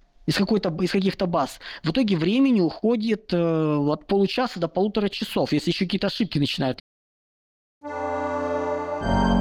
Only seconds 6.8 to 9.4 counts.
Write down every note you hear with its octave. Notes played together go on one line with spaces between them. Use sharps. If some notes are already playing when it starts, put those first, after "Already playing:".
F2 D4
F#1 G2 A#3 G6